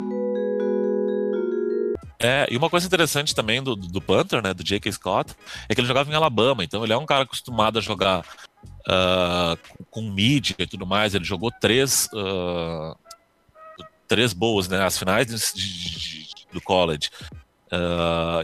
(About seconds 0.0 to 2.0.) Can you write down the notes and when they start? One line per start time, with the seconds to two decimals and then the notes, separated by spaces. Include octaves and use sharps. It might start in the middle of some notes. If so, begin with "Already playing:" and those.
Already playing: G#3 B3 F#4
0.11 B4
0.35 G#4
0.60 G#3 B3 F#4
0.84 G#4
1.08 G#4
1.33 A#3 F4 F#4
1.51 G#4
1.70 A#4